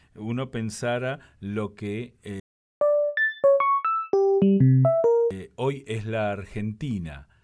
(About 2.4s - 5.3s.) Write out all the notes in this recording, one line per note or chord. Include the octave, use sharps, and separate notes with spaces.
D5
A6
C#5
C#6
E6
G4
G3
C3
E5
A#4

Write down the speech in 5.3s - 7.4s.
hoy es la Argentina?